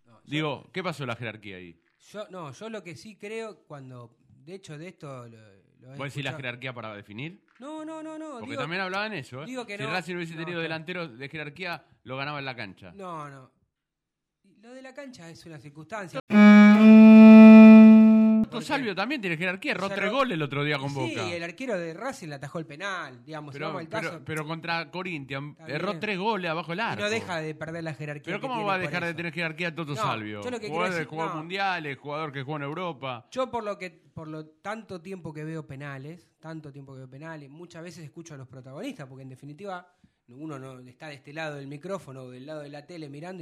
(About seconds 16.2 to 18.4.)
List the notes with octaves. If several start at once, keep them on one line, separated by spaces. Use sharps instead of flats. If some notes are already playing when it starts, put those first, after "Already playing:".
G#3
A3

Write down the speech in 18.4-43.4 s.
Toto Salvio también tiene jerarquía, erró tres goles el otro día con sí, Boca. el arquero de Racing le atajó el penal, digamos. si Pero, al pero, pero contra Corinthians erró tres goles abajo el y arco. no deja de perder la jerarquía. Pero ¿cómo va a dejar de tener jerarquía Toto No, Salvio? yo lo que jugador de jugador no. mundiales, jugador que jugó en Europa. Yo por lo que por lo tanto tiempo que veo penales, tanto tiempo que veo penales, muchas veces escucho a los protagonistas, porque en definitiva uno no está de este lado del micrófono o del lado de la tele mirando